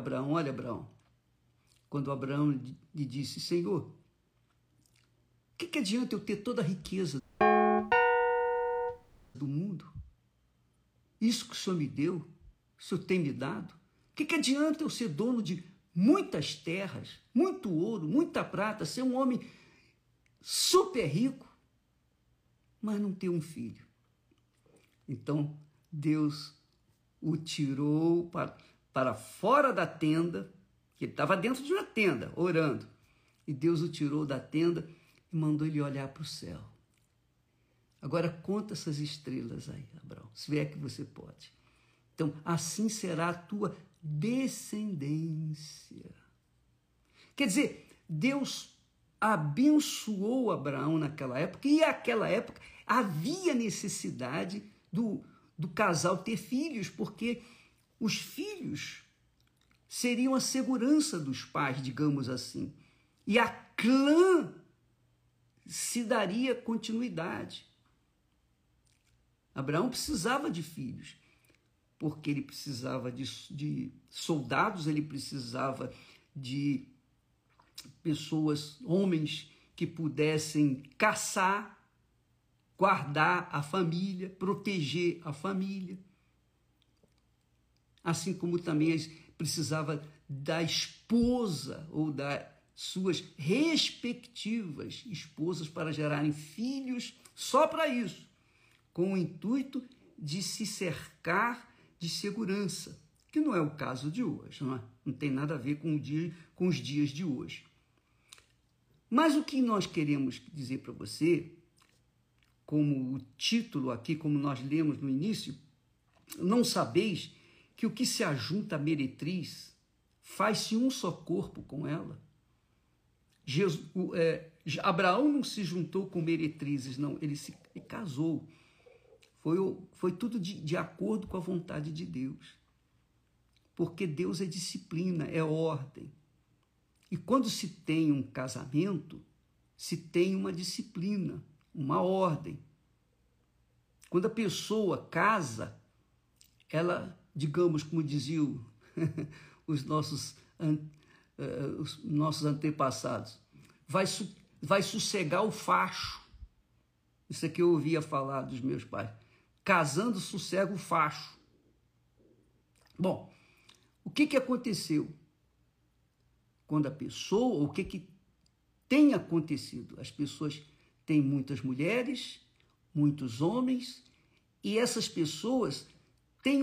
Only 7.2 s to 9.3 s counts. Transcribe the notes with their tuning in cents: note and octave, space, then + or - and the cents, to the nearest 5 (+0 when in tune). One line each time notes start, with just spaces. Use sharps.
G#3 +45 F#4 -25 G5 +40
B4 -35 F#5 +0 A#5 -25